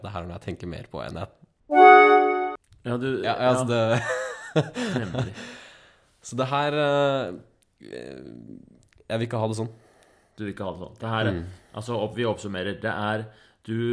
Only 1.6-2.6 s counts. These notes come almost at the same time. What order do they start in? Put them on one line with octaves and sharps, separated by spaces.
D4 F#5 F#4 G#4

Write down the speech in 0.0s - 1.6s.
at det her er noe jeg tenker mer på enn jeg